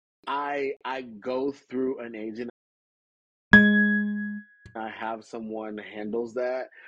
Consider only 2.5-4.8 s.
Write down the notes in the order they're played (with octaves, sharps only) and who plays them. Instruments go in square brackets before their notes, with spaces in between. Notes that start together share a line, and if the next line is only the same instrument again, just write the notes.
[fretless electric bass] G#3 [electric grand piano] G#6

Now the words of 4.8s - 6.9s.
I have someone handles that,